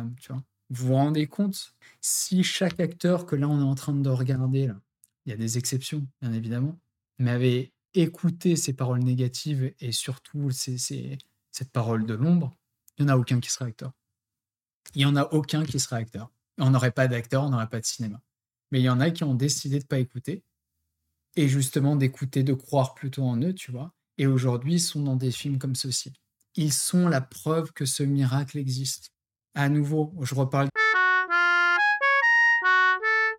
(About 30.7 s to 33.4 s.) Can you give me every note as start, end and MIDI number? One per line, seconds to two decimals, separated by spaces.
30.77 30.93 69
30.95 31.20 66
31.30 31.77 65
31.78 31.94 80
32.02 32.19 73
32.22 32.57 82
32.64 32.93 66
33.02 33.28 69